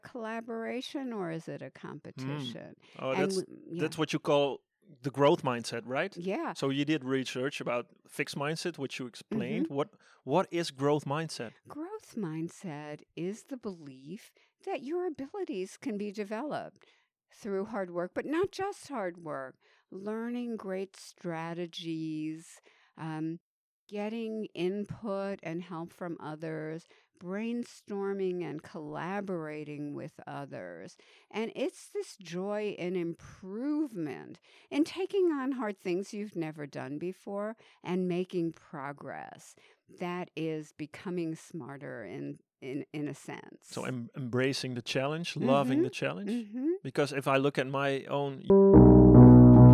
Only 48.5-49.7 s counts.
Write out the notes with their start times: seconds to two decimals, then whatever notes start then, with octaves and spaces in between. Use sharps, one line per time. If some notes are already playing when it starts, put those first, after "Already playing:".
Already playing: G3
48.74 B1
49.14 B2
49.56 B2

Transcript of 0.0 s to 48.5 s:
collaboration or is it a competition? Oh, And that's yeah. that's what you call the growth mindset, right? Yeah. So you did research about fixed mindset, which you explained. Mm-hmm. What what is growth mindset? Growth mindset is the belief that your abilities can be developed through hard work, but not just hard work, learning great strategies, um, getting input and help from others, brainstorming and collaborating with others. And it's this joy in improvement, in taking on hard things you've never done before and making progress. That is becoming smarter in in in a sense. So em- embracing the challenge, loving Mhm. the challenge. Mhm. Because if I look at my own